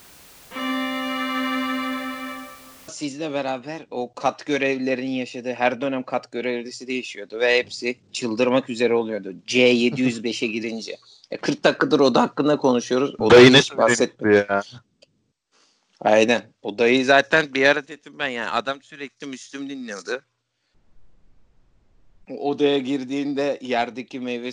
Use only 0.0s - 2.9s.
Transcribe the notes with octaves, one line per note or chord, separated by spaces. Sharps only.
C4 D5